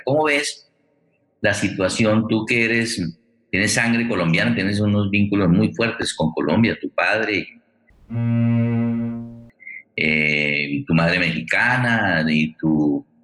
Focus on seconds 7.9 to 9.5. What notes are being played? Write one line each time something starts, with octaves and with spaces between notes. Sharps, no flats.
A#2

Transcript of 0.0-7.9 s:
¿Cómo ves la situación, tú que eres tienes sangre colombiana, tienes unos vínculos muy fuertes con Colombia, tu padre,